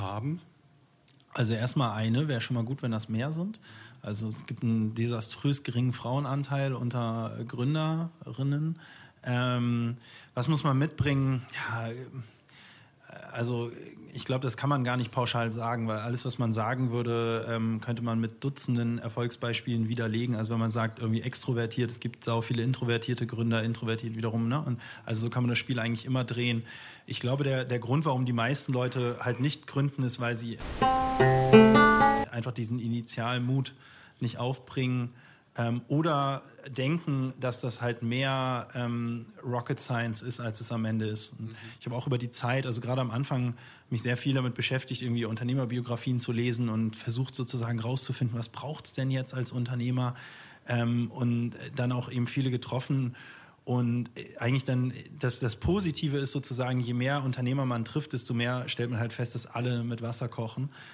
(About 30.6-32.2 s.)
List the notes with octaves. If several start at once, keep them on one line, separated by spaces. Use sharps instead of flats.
C4
C3
A3
D4
C#4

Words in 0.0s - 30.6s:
haben? Also erstmal eine, wäre schon mal gut, wenn das mehr sind. Also es gibt einen desaströs geringen Frauenanteil unter Gründerinnen. Ähm, was muss man mitbringen? Ja, also ich glaube, das kann man gar nicht pauschal sagen, weil alles, was man sagen würde, ähm, könnte man mit Dutzenden Erfolgsbeispielen widerlegen. Also wenn man sagt, irgendwie extrovertiert, es gibt sau viele introvertierte Gründer, introvertiert wiederum. Ne? Und also so kann man das Spiel eigentlich immer drehen. Ich glaube, der, der Grund, warum die meisten Leute halt nicht gründen, ist, weil sie